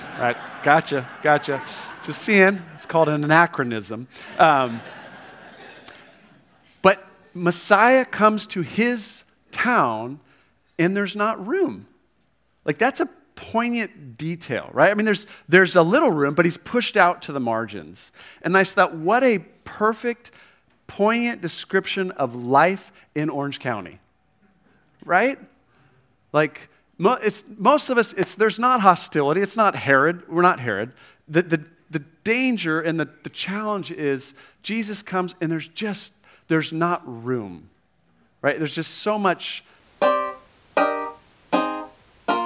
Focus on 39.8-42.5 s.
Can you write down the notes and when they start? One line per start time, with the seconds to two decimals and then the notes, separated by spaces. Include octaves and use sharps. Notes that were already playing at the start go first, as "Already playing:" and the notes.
40.02 C4 G4 D5
40.77 D4 G4 A#4 D#5
41.53 C4 D#4 G#4 D#5
42.28 A#3 F4 A#4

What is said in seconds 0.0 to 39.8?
right? Gotcha, gotcha. Just seeing. It's called an anachronism. Um, but Messiah comes to his town and there's not room. Like, that's a poignant detail, right? I mean, there's, there's a little room, but he's pushed out to the margins. And I thought, what a perfect, poignant description of life in Orange County, right? Like, it's, most of us, it's, there's not hostility. It's not Herod. We're not Herod. The, the, the danger and the, the challenge is Jesus comes and there's just, there's not room, right? There's just so much